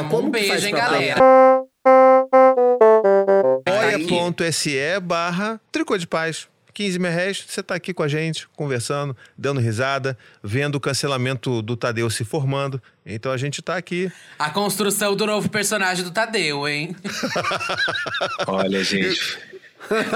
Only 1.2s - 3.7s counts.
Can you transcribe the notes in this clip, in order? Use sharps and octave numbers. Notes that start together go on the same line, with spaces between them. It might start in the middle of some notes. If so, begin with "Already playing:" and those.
Already playing: C4
C4
C4
B3
A3
G3
G3
C3